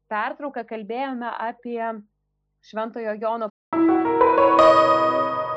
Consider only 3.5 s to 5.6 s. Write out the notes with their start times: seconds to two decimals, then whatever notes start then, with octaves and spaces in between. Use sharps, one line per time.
3.73 E4
3.89 F#4
4.05 A#4
4.21 B4
4.38 C#5
4.59 D#5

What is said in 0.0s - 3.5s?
pertrauką kalbėjome apie Šventojo Jono